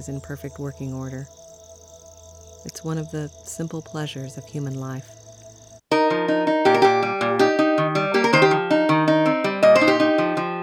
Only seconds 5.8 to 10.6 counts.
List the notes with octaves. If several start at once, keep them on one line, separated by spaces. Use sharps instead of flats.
D#4 A#4
F3
D#4
D#4
A#2 G4
A#4
A#2 G4
G3
A#2
D#4 G4
D#4
D#3
G3
A#3 G4
A#4
D#3 C5
G4
F3
D#4
D#3
D#4
C4
G3
A#2 D#5
C5
D#4
G4
D#4
F3
F3